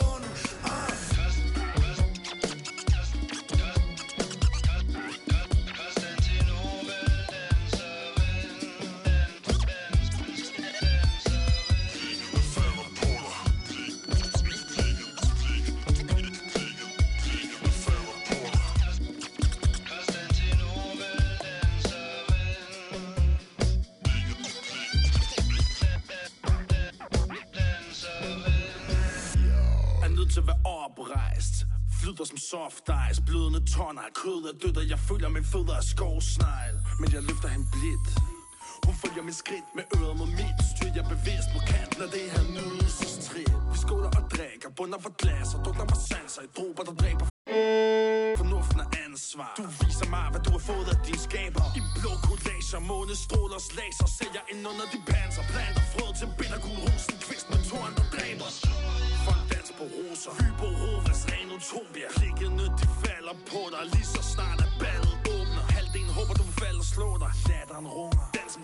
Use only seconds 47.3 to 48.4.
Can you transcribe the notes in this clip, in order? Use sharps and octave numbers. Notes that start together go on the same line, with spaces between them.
A3